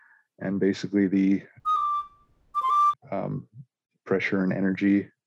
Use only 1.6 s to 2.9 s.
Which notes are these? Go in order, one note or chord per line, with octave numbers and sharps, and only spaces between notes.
D#6
D6
D6
C6
D6